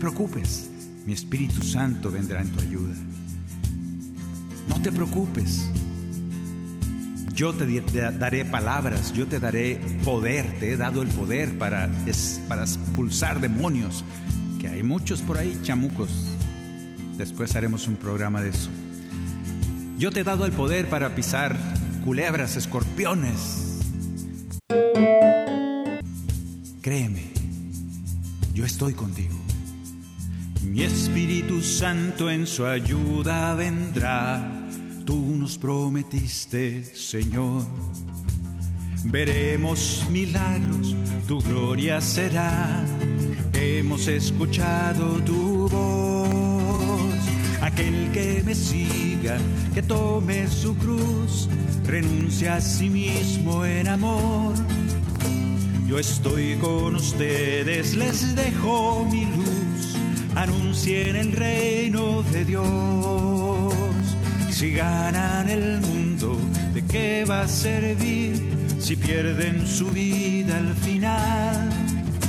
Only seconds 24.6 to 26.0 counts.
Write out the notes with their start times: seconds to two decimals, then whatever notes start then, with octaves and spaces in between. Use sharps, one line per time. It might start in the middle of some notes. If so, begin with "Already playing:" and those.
24.70 A#3
24.95 A3
25.21 D4
25.47 C#4
25.85 D4